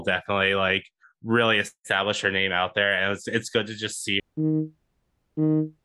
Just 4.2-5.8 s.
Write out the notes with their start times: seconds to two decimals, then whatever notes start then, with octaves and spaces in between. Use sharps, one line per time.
4.37 D#3
5.37 D#3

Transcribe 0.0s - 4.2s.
definitely like really established her name out there and it's it's good to just see